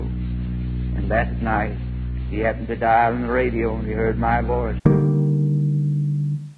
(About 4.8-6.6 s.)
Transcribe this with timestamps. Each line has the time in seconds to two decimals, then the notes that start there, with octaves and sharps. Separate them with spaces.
4.85 D3 D#3 G3 A#3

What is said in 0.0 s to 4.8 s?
And that night he happened to dial on the radio and he heard my voice.